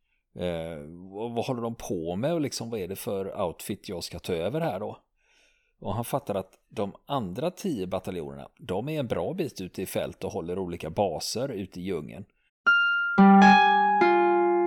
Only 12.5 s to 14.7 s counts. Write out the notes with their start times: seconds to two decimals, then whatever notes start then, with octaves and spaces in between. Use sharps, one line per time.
12.66 F6
13.18 G3
13.42 G#5
14.01 F4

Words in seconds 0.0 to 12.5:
Eh, vad håller de på med och liksom vad är det för outfit jag ska ta över här då? Och han fattar att de andra tio bataljonerna, de är en bra bit ute i fält och håller olika baser ute i djungeln.